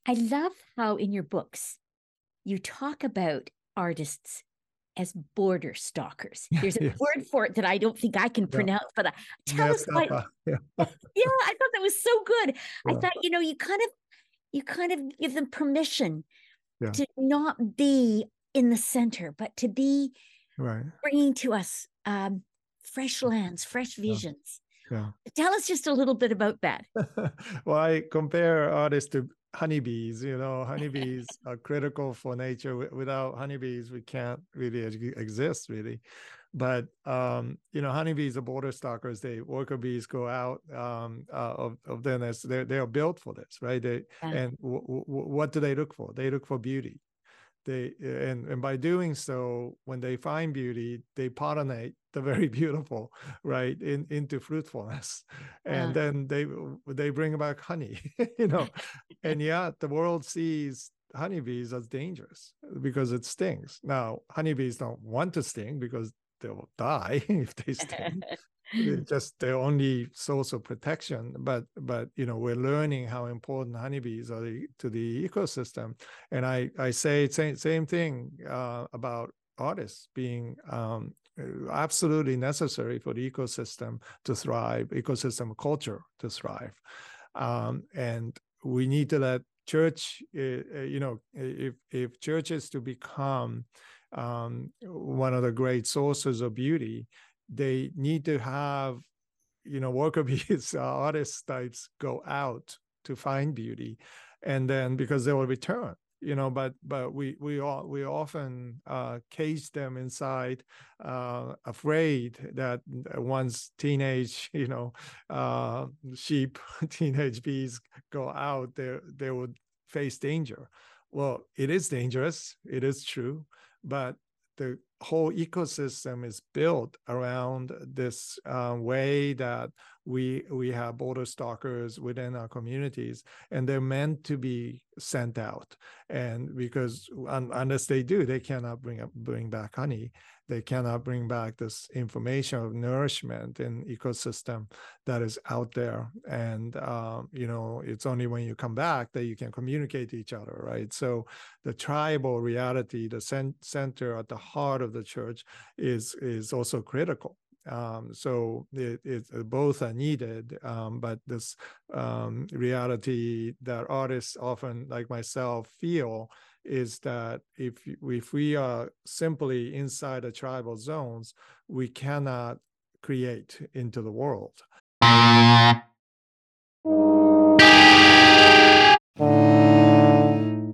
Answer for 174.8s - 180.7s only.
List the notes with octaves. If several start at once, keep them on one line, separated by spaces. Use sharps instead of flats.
A#2
G2 G#3 D#4
G4 G#4
A2 D3 D#4